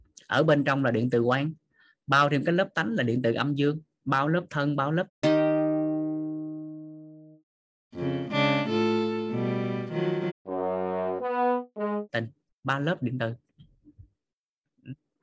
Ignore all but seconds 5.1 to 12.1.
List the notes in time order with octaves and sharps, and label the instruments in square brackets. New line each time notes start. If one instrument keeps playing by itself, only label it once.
[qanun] D#3 G4 D#5
[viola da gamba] F2 C#3
C#3 G#3 D4
A2 F4 A4
B2 G3
D#3 F3 F#3
[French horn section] F#2
B3
G#3